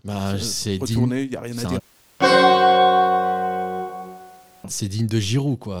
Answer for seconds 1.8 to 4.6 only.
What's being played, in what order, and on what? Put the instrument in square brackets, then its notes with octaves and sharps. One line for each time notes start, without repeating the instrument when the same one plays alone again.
[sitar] F#2 F#4 C5